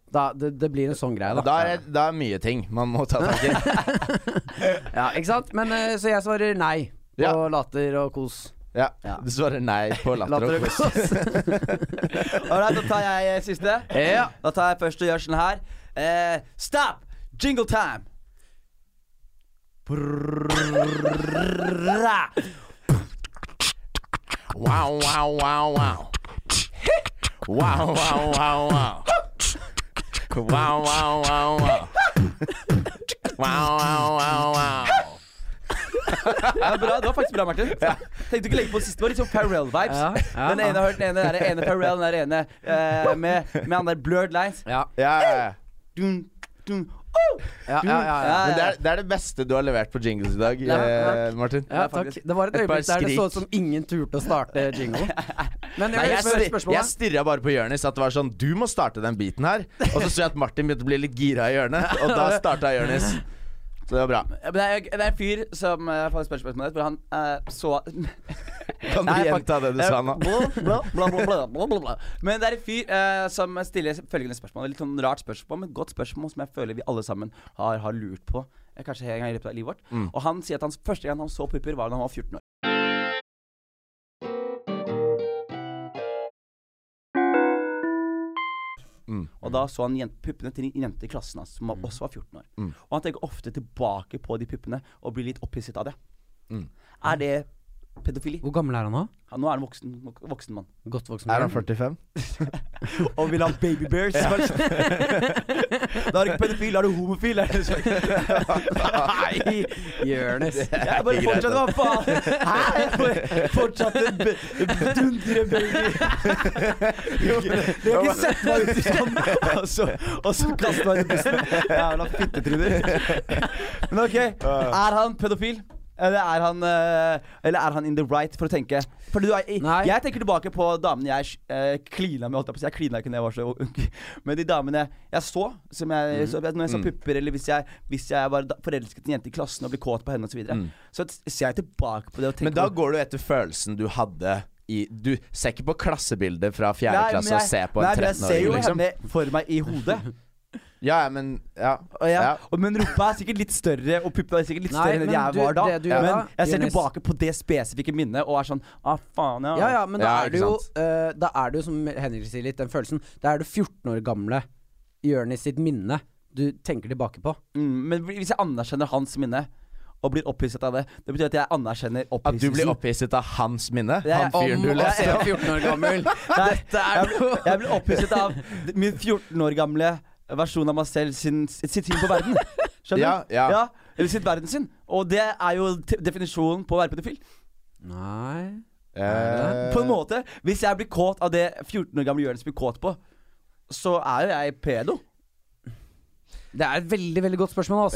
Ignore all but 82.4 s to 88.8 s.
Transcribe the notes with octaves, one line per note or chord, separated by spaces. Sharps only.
G1 C4 A4 F5
A#3 C4 F#4 B4
B2 D#3 G3 A3 C#5 D5
A#2 D#3 A#3
A#4 G5
C3 E4 F#5
A#4 C5 D5 E5 F5 G#5
C#4 F4 F#5
D#4 B4
E4
C6 C7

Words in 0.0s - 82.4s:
Da, det, det blir en sånn greie, da. Da er det er mye ting man må ta tak i. Ja, ikke sant? Men eh, Så jeg svarer nei på Ja. latter og kos. Ja, Ja. Du svarer nei på latter og kos. Ålreit, da tar jeg eh, siste. ja. Da tar jeg først og gjør sånn her. Eh, stop! Jingle time! Wow, wow, wow, wow. Wow, wow, wow, wow. Wow, wow, wow, wow. Wow, wow, wow, wow. Ja, bra, det var faktisk bra, Martin. Tenkte du ikke legge på siste? Det var litt sånn Parallel-vibes. Ja, ja. den ene har hørt den ene, den ene Pharrell, den der ene uh, med, med han der blurred lines. Ja, Ja, ja, ja. Dun, dun, oh! ja, ja, ja, ja. Men det er, det er det beste du har levert på jingles i dag, Ja, eh, Martin. Ja, Ja, takk. Det var et øyeblikk der det så ut som ingen turte å starte jingle. Men Nei, jeg, jeg, jeg stirra bare på Jonis at det var sånn Du må starte den biten her. Og så så jeg at Martin begynte å bli litt gira i hjørnet, og da starta Jonis. Så det var bra. Men det, er, det er en fyr som uh, får spørsmål hvor han uh, så Kan du Nei, gjenta det du sa nå? Bla, bla, bla, bla. Men det er en fyr uh, som stiller følgende spørsmål. Litt sånn rart spørsmål, men godt spørsmål som jeg føler vi alle sammen har, har lurt på. eh, Kanskje en gang i løpet av livet vårt. Mm. Og han sier at hans første gang han så pupper, var da han var 14